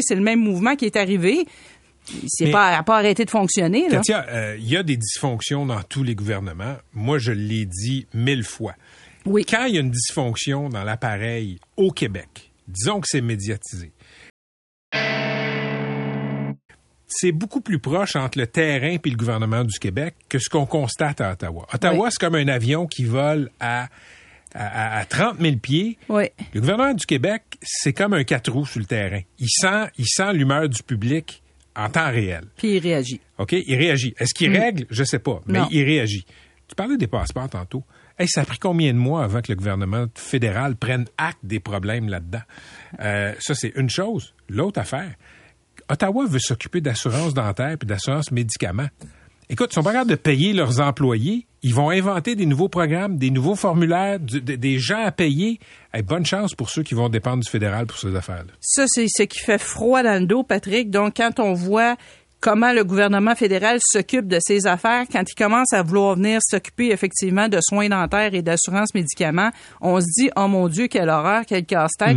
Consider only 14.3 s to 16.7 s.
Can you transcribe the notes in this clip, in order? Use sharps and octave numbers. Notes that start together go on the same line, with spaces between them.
C#2 A3